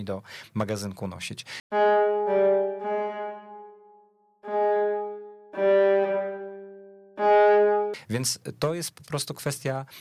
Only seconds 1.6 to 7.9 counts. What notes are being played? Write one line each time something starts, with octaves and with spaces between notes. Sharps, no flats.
G#3
G3
G#3
G#3
G3
G#3